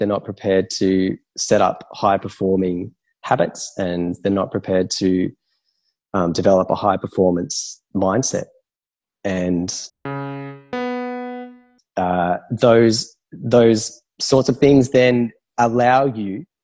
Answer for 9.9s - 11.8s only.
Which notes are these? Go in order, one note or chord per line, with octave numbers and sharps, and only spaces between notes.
C#3
B3